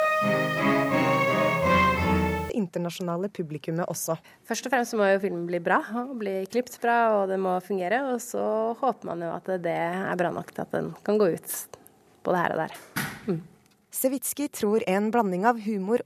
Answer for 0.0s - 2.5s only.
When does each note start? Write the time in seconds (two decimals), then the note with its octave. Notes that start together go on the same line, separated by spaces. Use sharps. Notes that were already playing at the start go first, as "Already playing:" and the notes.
Already playing: D#5
0.20 C3 D#3 G#3
0.56 C#3 G#3 C#4 E4
0.90 C3 D#3 F#3 C4 D#4 C#5
1.26 C3 E3 G#3 D#4
1.61 E2 C3 F#3 C#4 C5
1.96 E2 D#3 F#3 A4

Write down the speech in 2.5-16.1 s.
det internasjonale publikummet også. Først og fremst må jo filmen bli bra, og bli klipt bra, og det må fungere. Og så håper man jo at det er bra nok til at den kan gå ut både her og der. Mm. Sewitsky tror en blanding av humor